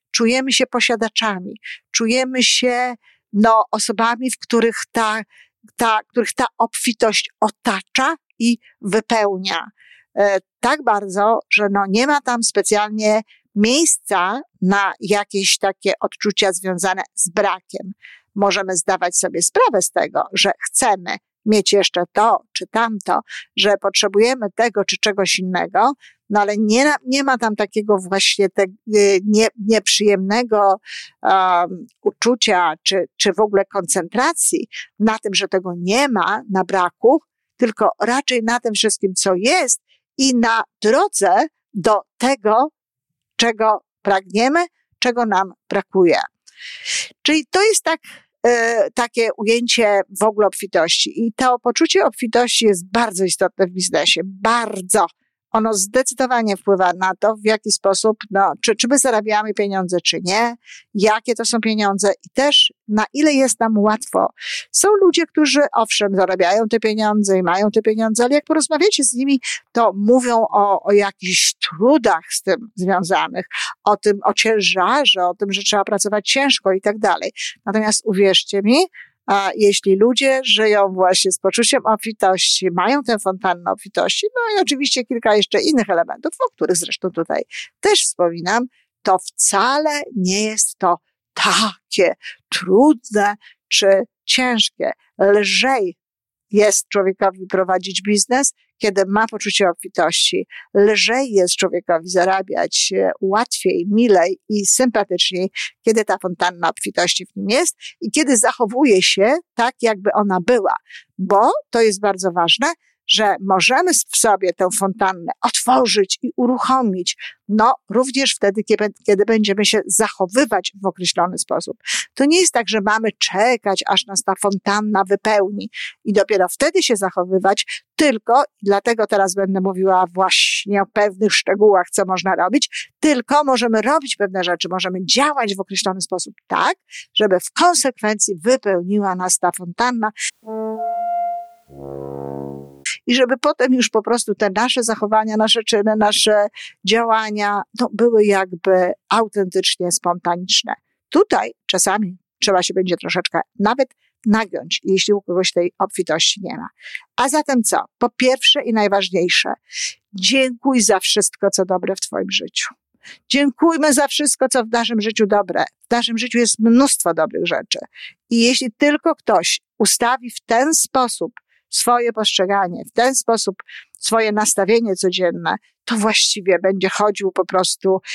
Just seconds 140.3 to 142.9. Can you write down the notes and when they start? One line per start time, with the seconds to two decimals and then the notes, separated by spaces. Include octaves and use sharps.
140.45 A3
140.78 F5
141.69 C#2